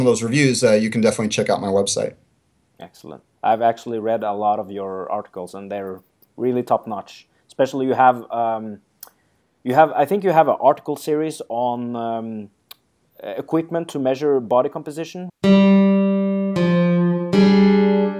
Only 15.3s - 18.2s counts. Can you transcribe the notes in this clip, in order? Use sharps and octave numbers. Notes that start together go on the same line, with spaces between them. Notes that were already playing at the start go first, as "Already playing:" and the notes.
G3
F3
G3 D4 G#4